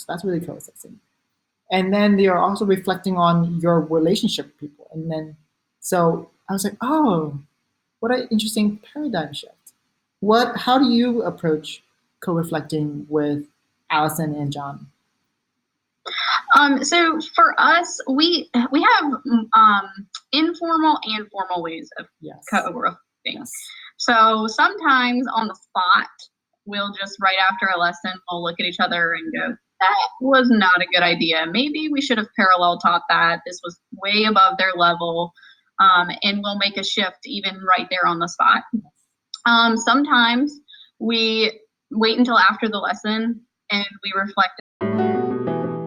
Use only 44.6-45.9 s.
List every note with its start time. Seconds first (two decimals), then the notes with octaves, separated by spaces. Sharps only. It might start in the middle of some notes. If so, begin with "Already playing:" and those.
44.81 A2 G3
44.93 A3
44.98 G3 F#4
45.14 B2 A3
45.30 B2
45.47 E3
45.64 E3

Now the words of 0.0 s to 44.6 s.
That's really co-assessing. And then they are also reflecting on your relationship with people. And then, so I was like, oh, what an interesting paradigm shift. What? How do you approach co-reflecting with Allison and John? Um, so for us, we we have um, informal and formal ways of Yes. co-reflecting. Yes. So sometimes on the spot, we'll just right after a lesson, we'll look at each other and go, "That was not a good idea. Maybe we should have parallel taught that. This was way above their level." Um, and we'll make a shift even right there on the spot. Um, sometimes we wait until after the lesson and we reflect